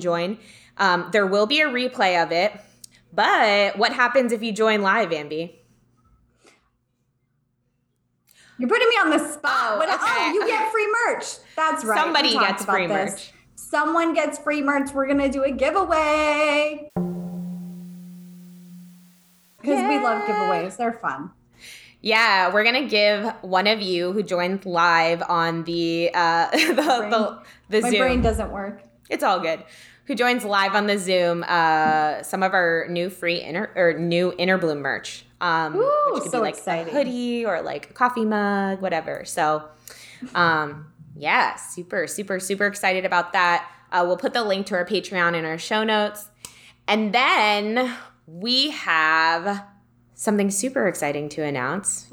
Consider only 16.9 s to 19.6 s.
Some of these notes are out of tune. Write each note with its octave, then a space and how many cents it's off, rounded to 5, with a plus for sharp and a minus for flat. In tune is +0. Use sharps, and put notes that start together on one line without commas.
F3 +30